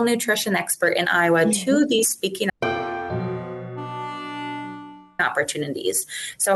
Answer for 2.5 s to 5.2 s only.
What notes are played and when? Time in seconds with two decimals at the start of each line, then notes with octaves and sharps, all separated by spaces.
2.62 F2 F4 A4 G5 D6
3.10 B2 F3 F#3 D#5
3.77 D4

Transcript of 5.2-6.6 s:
opportunities. So